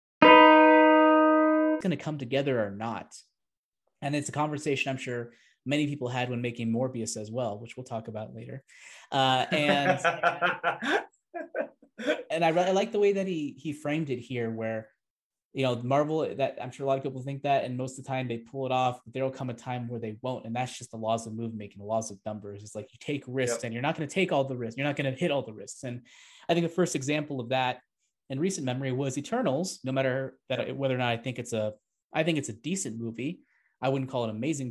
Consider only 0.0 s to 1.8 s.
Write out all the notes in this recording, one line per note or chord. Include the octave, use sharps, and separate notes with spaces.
D#4 B4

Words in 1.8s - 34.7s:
going to come together or not? And it's a conversation I'm sure many people had when making Morbius as well, which we'll talk about later. Uh, and and I, I like the way that he he framed it here, where you know Marvel that I'm sure a lot of people think that, and most of the time they pull it off. But there'll come a time where they won't, and that's just the laws of movie making, the laws of numbers. It's like you take risks, yep. and you're not going to take all the risks. You're not going to hit all the risks. And I think the first example of that in recent memory was Eternals. No matter that whether or not I think it's a, I think it's a decent movie. I wouldn't call it amazing,